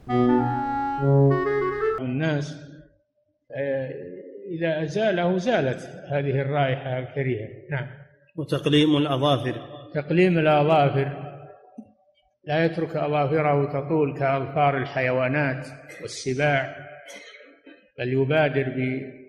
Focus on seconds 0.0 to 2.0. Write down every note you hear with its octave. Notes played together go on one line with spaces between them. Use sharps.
B2 B3
D4
C#4
C#3
F#4
G#4
F#4
G#4
A4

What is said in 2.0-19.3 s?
الناس إذا أزاله زالت هذه الرائحة الكريهة. نعم. وتقليم الأظافر. تقليم الأظافر. لا يترك أظافره تطول كأظفار الحيوانات والسباع بل يبادر